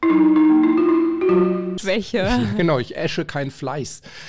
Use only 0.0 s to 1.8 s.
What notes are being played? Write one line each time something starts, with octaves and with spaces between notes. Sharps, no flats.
E4
F#3 D#4
D#4
A#3
E4
F4
D4 E4
F#4
F#3 F4